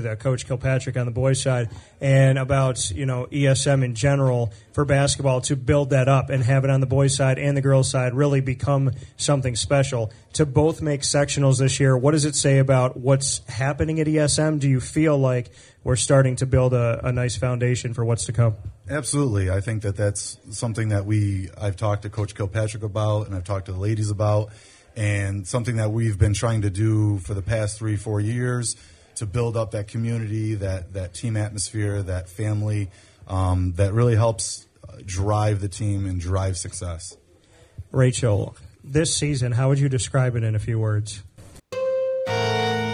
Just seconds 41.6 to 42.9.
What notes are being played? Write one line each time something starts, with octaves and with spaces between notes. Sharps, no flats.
C5
E2 A2 A#4 F#5